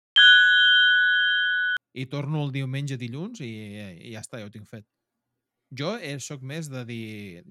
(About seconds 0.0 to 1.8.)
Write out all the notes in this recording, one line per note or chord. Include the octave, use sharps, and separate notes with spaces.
F#6 G#6 G7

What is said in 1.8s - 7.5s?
i torno el diumenge dilluns i, i ja està, ja ho tinc fet. Jo eh, sóc més de dir...